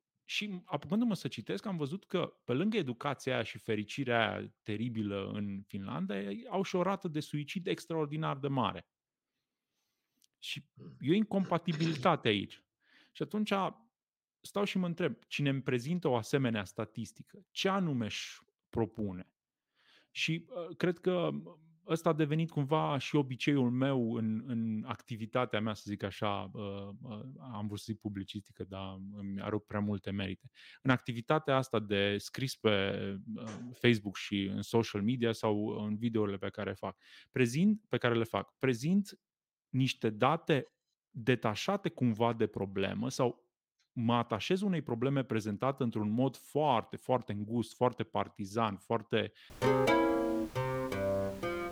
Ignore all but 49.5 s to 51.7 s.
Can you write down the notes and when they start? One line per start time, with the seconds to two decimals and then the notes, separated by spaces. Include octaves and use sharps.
49.62 C3 C4 G#4
49.87 A#3 C#4 E4
50.56 C3
50.92 G2
51.43 F3